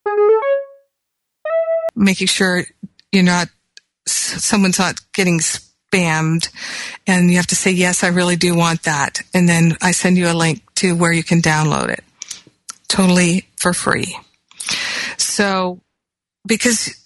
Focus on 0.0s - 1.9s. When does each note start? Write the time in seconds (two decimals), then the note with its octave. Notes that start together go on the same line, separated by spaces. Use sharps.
0.06 G#4
0.17 G#4
0.29 A4
0.42 C#5
1.45 D#5
1.50 E5